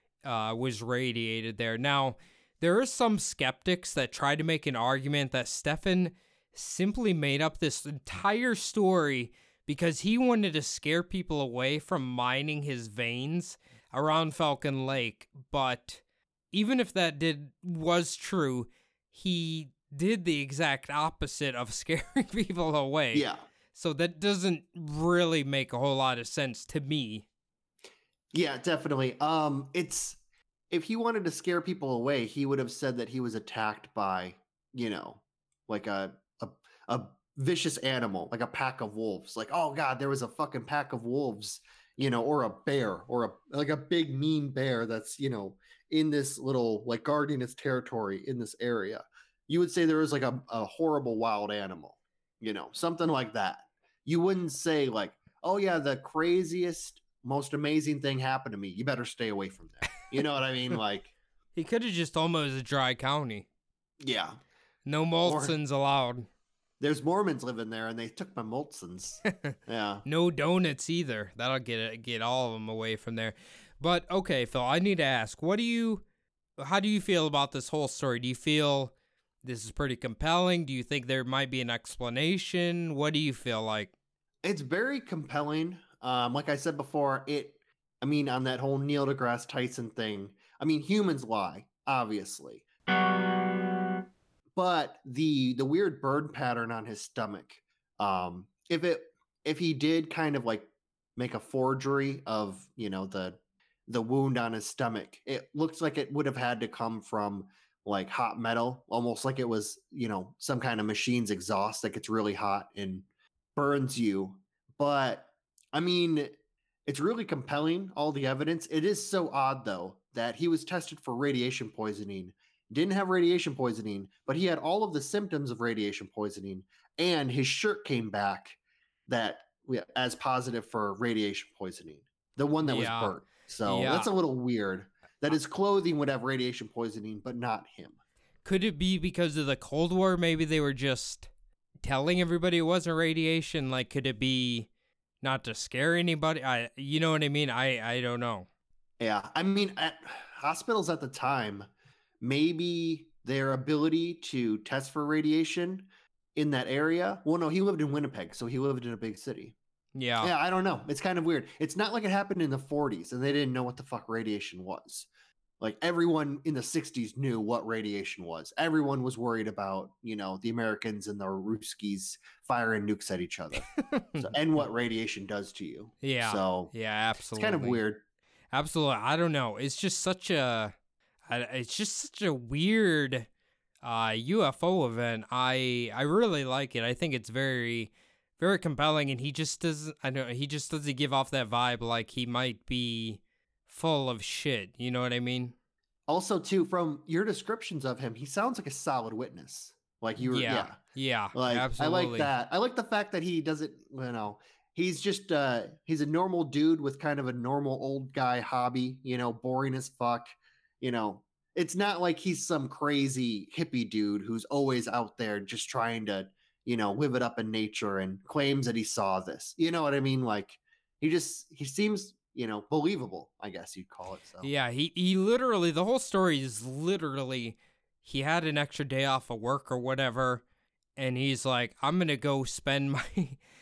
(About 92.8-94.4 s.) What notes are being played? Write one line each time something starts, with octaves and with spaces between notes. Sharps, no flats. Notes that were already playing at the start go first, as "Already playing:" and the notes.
F#3 G3 B3 F#4